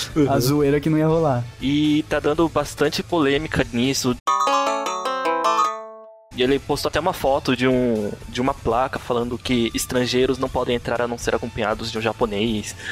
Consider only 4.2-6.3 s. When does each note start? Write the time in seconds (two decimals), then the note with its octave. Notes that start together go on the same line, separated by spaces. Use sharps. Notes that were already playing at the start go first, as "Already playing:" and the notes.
4.27 G3 C#6 D#6
4.40 C#6 D#6
4.47 C#4
4.53 C6 D6
4.66 A3 D6 E6
4.86 F#3 C#6 D#6
5.05 C4
5.25 E3
5.44 A3 C6 D6
5.57 C#6 D#6
5.64 A3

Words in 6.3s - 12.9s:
E ele postou até uma foto de, um, de uma placa falando que estrangeiros não podem entrar a não ser acompanhados de um japonês